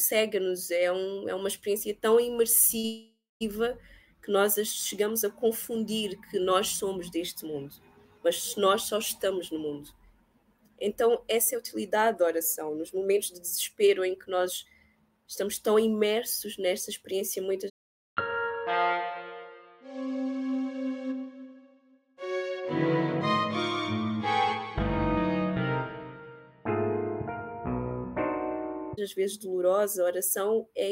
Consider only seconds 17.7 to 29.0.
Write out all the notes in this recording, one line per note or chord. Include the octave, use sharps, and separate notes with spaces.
A#4 C#5 F6
F3
C4 C#5
F#4 C#5
D3 D#3 F3 F#3 B3 E4
A2 D#5 C6 D#6
D#4 F4 C#6 D6
A2
G#4 A4 B4 G5 C#6
G1 F#2 E3 A3 D#4
F#3
C3 A3 A#4
G#2 A3 A#3 F4 G#4
A#4 F5
B1 B2
D4 D#4 F#4 A#4 C5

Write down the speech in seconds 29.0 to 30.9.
das vezes dolorosa, a oração é